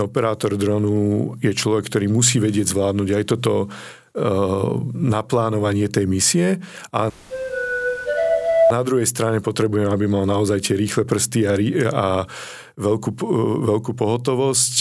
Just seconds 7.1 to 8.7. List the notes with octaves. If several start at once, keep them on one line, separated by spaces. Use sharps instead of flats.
C5
B4
D5
E5
E5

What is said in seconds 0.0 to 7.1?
operátor dronu je človek, ktorý musí vedieť zvládnuť aj toto Eh, naplánovanie tej misie a